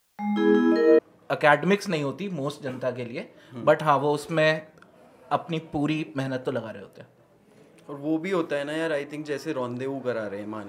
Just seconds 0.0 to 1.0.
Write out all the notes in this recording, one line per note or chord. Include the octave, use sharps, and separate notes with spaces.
G#3
B3 E4 G#4
E4
A#4 D#5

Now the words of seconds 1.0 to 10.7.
अकेडमिक्स नहीं होती मोस्ट जनता के लिए बट हाँ वो उसमें अपनी पूरी मेहनत तो लगा रहे होते हैं। और वो भी होता है ना यार आई थिंक जैसे रौंदेवू करा रहे हैं मान